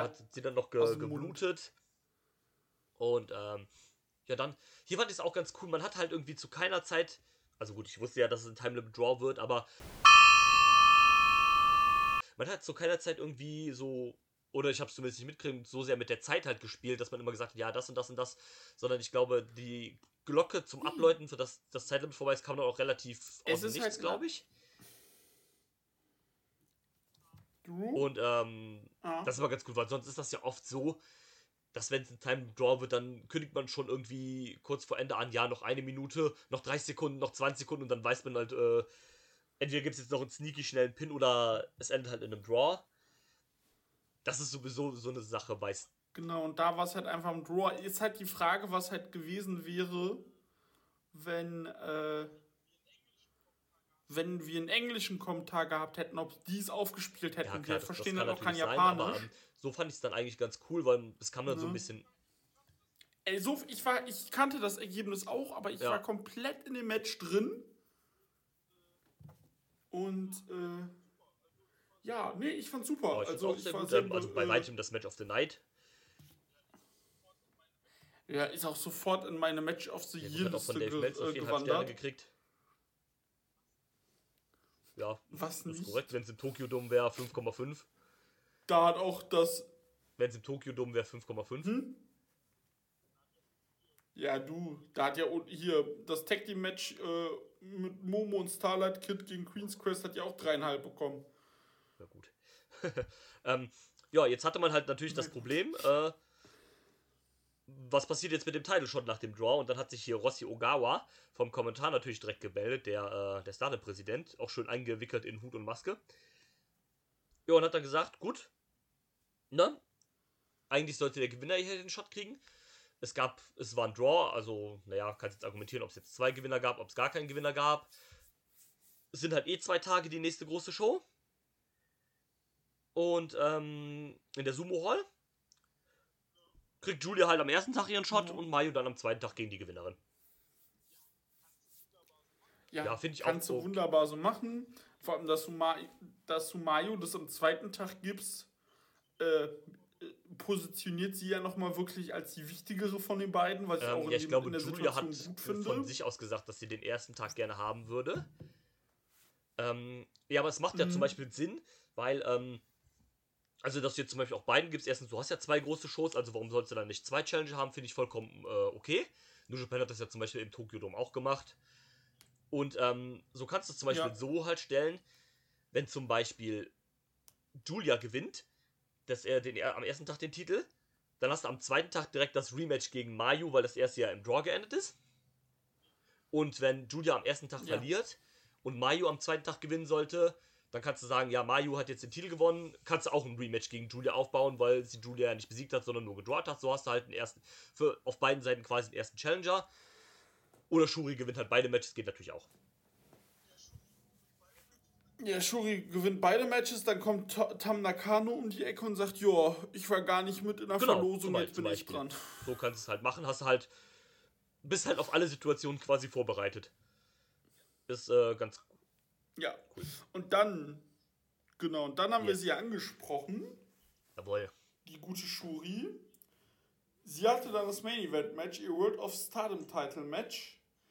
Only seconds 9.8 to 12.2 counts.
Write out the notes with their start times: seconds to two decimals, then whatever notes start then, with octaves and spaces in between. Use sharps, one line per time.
10.05 C#6 D6 E6 A6 D#7 G7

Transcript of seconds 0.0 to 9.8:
hat sie dann noch ge geblutet. Und ähm, ja, dann, hier fand ich es auch ganz cool. Man hat halt irgendwie zu keiner Zeit, also gut, ich wusste ja, dass es ein Time Limit Draw wird, aber